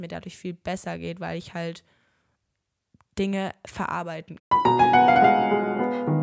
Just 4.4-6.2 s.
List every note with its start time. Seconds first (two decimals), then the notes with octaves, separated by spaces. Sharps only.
4.51 B5
4.65 B2 A#5
4.79 G#5
4.93 B3 F#5
5.08 F5
5.16 F#5
5.22 G#3 F5
5.51 G#3
5.79 B3
6.07 D#3